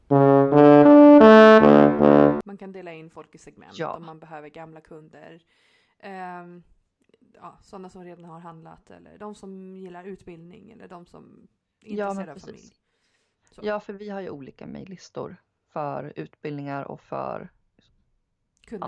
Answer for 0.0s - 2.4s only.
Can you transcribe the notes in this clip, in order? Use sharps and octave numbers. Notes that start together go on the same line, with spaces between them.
C#3
D3
D4
A3
D2
D2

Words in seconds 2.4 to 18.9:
Man kan dela in folk i segment Ja. om man behöver gamla kunder. Ehm, ja, sådana som redan har handlat eller de som gillar utbildning eller de som är Ja, intresserade av precis. familj. Så. Ja, för vi har ju olika mejllistor för utbildningar och för Kunder.